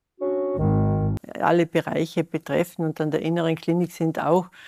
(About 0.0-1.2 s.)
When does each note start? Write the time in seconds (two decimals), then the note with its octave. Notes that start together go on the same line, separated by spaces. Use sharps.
0.20 C#4 D4 F#4
0.58 G#1 D#3